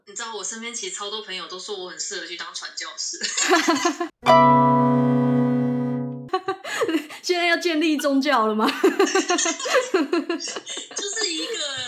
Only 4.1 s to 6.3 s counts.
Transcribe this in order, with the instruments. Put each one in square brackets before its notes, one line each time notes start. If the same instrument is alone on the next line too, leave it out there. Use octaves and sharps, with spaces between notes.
[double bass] C#3 B3 [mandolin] E5 B5 D6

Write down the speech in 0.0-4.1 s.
你知道，我身边其实超多朋友都说我很适合去当传教士。